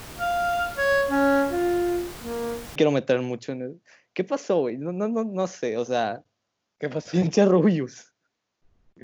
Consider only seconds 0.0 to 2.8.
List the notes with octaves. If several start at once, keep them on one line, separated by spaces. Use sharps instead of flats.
F5
C#5
C#4
F4
A#3